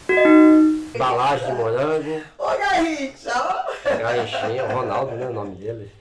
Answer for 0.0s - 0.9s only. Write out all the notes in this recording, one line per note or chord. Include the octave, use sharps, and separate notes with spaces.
F#4
D#5
D#4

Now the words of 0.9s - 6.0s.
embalagem de morango. Ô Garrincha, ó. Garrinchinha, o Ronaldo, né? O nome dele.